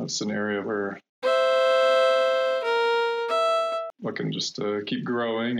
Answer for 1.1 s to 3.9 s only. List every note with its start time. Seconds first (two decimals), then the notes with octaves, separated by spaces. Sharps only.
1.23 C5 E5
2.64 A#4
3.28 E5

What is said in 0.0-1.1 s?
that's an area where